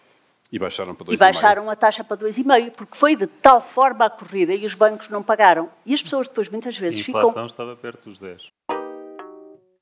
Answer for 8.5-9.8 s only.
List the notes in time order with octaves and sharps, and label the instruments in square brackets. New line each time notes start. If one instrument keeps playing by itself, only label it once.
[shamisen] A#3 B4 A#5 [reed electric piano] D#4 G4 D#5
[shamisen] F#3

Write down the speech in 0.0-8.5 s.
E baixaram para 2,5%. E baixaram a taxa para 2,5%, porque foi de tal forma a corrida e os bancos não pagaram. E as pessoas depois muitas vezes ficam... A inflação ficam... estava perto dos 10%.